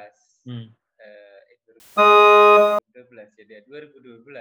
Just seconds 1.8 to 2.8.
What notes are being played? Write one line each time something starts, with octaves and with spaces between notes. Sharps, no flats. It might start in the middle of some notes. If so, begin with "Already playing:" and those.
G#3 D#6